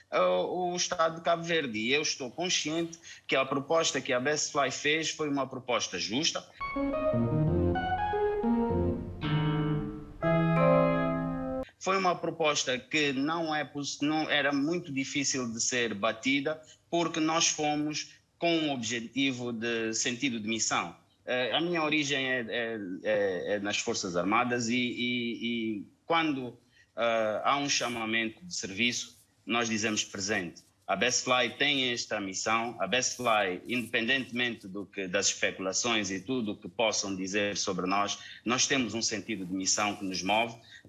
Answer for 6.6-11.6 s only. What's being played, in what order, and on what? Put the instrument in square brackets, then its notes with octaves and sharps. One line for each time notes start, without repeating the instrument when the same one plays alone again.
[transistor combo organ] C#6
C#4
D#5
A#2
D#3
F2
F#5
G#5
G#4
A#3
F2
[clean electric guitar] G#2 D3 D#3
[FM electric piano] E3 E5 [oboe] G#4
[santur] C4 [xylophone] D5 D7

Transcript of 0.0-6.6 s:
uh, o Estado de Cabo Verde. E eu estou consciente que a proposta que a Bestfly fez foi uma proposta justa,